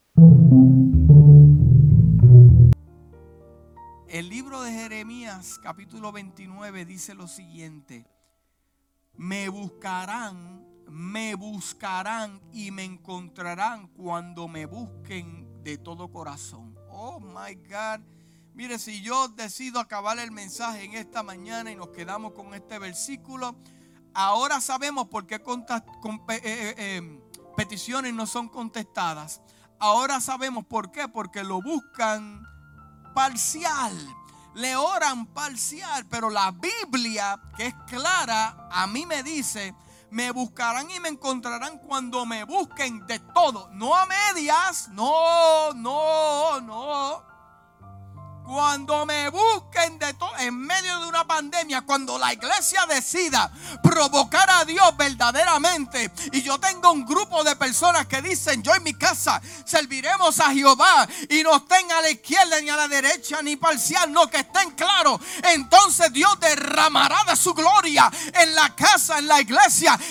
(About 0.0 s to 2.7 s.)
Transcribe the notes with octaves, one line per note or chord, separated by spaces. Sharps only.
E3
C3
C4
D#2
D3
E1
A1
B2
E2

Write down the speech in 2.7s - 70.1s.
El libro de Jeremías capítulo 29 dice lo siguiente. Me buscarán, me buscarán y me encontrarán cuando me busquen de todo corazón. Oh, my God. Mire, si yo decido acabar el mensaje en esta mañana y nos quedamos con este versículo, ahora sabemos por qué eh, eh, eh, peticiones no son contestadas. Ahora sabemos por qué, porque lo buscan parcial. Le oran parcial, pero la Biblia, que es clara, a mí me dice, me buscarán y me encontrarán cuando me busquen de todo, no a medias, no, no, no. Cuando me busquen de en medio de una pandemia, cuando la iglesia decida provocar a Dios verdaderamente, y yo tengo un grupo de personas que dicen: Yo en mi casa serviremos a Jehová, y no estén a la izquierda ni a la derecha, ni parcial, no que estén claros. Entonces Dios derramará de su gloria en la casa, en la iglesia.